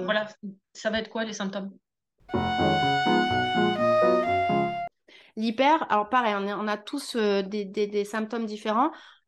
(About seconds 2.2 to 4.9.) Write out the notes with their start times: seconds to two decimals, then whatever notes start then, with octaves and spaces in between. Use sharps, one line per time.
2.34 F1 F#5
2.58 F2 D#3 G#3 C#4
2.82 C#3
3.06 F3 G#3 B3 D#4
3.30 B1
3.54 A#2 F3 G#3
3.78 A#2 D#5
4.02 F#3 B3 F4 B4
4.26 F#2 F5
4.49 C#3 F3 G#3